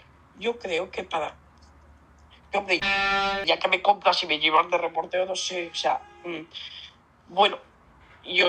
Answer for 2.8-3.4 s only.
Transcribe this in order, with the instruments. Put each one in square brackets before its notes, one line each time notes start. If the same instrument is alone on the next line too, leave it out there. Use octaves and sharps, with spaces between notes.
[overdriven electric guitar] G3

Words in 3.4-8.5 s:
ya que me compras y me llevas de reportero, no sé, o sea. mm, bueno, yo